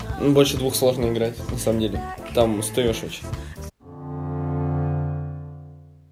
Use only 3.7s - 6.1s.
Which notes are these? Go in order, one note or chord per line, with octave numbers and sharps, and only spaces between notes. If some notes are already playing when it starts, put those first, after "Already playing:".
F2 D3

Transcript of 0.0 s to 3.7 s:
Ну, Больше двух сложно играть, на самом деле. Там устаешь очень.